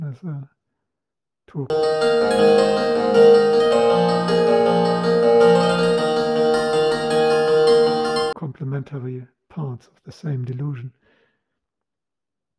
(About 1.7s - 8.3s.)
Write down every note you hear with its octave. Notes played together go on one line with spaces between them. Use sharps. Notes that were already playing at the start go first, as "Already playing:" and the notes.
Already playing: D#3
D#4
A#3 F5
G#2
G#5
D#3
D#4 C5
A#3
G#2
D#3 A#4
D#4
A#3
D#5
A#2 C5
F3
D#4
A#3 G#4
A#2
F3
D#4
A#3
A#2
F3 A#4
C5
D#4 D#5
F5
A#3 A#5
D#3 A#5
A#3
D#3
F4 A#5
D#3 F5
A#3 A#5
D#3 G#5
F4
D#3
A#3 C6
D#3
F4
C6